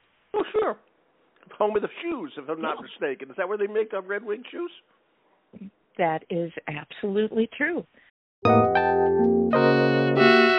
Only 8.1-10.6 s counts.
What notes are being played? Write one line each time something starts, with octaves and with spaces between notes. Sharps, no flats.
F2 A2 A#3 G4 B4 D#5 F#5 D#6
G5 A5
A#3
C#3 F#4 A#4 C5 D#5
A#3 F#4 G4 E5